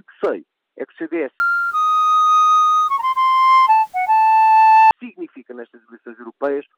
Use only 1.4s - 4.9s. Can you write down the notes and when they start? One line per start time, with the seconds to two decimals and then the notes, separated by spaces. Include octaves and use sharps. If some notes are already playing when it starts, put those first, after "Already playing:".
Already playing: F6
1.72 D#6
2.89 C#6
2.98 A#5
3.02 C6
3.16 C6
3.68 A5
3.94 F#5
4.07 A5